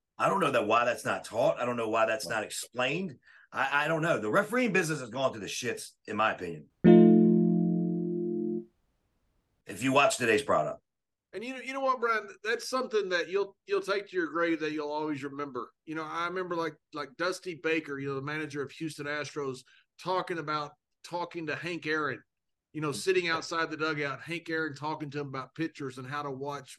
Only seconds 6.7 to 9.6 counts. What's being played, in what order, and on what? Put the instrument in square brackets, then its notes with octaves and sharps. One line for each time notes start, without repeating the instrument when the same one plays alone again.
[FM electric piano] F3 A3 D#4 F4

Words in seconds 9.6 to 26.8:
If you watch today's product. And you know, you know what, Brian? That's something that you'll you'll take to your grave that you'll always remember. You know, I remember like like Dusty Baker, you know, the manager of Houston Astros, talking about talking to Hank Aaron you know, mm. sitting outside the dugout, Hank Aaron talking to him about pitchers and how to watch